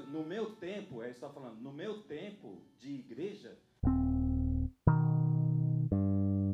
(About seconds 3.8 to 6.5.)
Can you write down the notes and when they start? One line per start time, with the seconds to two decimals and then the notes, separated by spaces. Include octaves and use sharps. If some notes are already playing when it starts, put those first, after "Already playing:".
3.83 D#1 C4
4.87 B2 D#3
5.92 G2